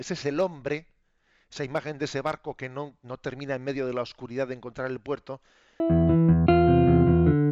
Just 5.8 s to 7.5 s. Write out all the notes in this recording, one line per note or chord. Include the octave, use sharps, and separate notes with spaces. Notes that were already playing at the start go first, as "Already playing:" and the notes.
Already playing: E4
E2
E3
E2
E2 F4
C3
E2
E2
D3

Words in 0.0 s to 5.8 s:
Ese es el hombre, esa imagen de ese barco que no, no termina en medio de la oscuridad de encontrar el puerto.